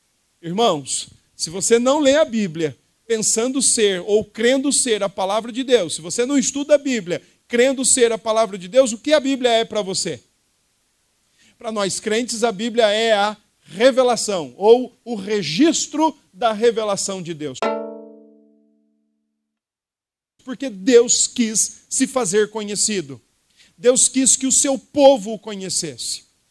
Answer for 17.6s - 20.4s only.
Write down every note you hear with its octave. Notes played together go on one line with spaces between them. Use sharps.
A3 D4 A#4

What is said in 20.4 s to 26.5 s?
porque Deus quis se fazer conhecido. Deus quis que o seu povo o conhecesse.